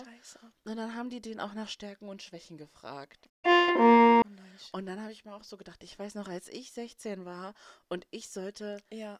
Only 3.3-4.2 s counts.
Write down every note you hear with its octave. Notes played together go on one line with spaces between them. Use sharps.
F4
A#3